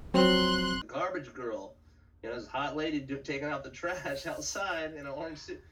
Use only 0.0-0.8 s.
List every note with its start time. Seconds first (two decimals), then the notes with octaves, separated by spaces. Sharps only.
0.14 F3 F#3 C4 C6 F#6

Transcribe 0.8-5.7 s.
garbage girl you know, this hot lady do, taking out the trash outside in an orange suit.